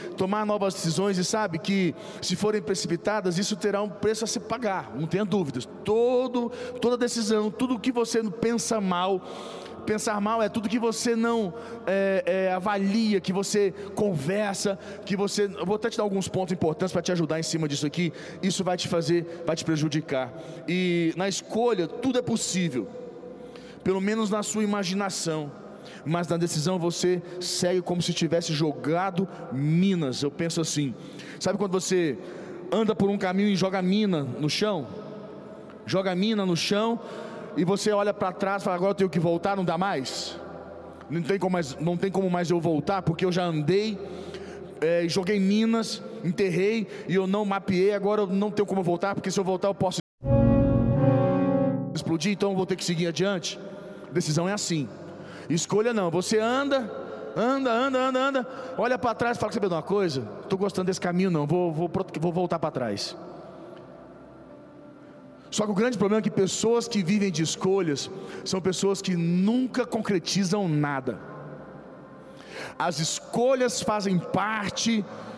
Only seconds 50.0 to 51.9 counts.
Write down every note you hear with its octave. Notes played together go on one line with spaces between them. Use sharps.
F#1 B1 A#2 C#4
B2 D3 F#3 C4 C#4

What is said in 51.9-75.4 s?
explodir, então eu vou ter que seguir adiante. Decisão é assim. Escolha não. Você anda, anda, anda, anda, anda, olha para trás e fala: Sabe de uma coisa? Estou gostando desse caminho, não, vou, vou, vou voltar para trás. Só que o grande problema é que pessoas que vivem de escolhas são pessoas que nunca concretizam nada. As escolhas fazem parte